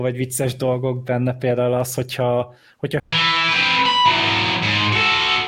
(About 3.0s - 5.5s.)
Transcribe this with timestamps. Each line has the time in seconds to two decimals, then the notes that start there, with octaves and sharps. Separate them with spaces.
3.13 E3
3.49 C4 B4
3.86 B5
4.06 E3 F#3
4.63 G#2
4.93 F#4 A4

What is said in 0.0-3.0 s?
vagy vicces dolgok benne, például az, hogyha, hogyha